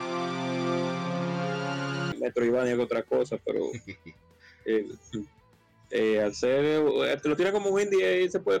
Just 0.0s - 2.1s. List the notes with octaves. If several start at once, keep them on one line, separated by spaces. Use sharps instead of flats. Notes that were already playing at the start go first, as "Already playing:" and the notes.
Already playing: C3 F3 D6
C#3 F3 D#6
F6
F#6
F#6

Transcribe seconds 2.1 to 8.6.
Metroidvania que otra cosa, pero eh, eh, al ser, eh, te lo tira como un indie, ahí se puede